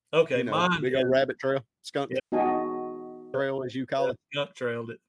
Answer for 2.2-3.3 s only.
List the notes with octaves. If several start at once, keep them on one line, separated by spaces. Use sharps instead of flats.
B3 D#4 F#4 D#5 G#5 A5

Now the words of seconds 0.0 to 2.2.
Okay, you know, mine. big old rabbit trail, skunk Yeah.